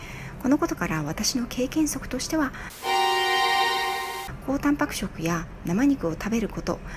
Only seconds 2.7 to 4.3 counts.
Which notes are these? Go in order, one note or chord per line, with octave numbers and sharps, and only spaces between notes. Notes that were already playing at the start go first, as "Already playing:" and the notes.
F#4 G4 A#4 G5 A#5 C6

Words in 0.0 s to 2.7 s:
このことから私の経験則としては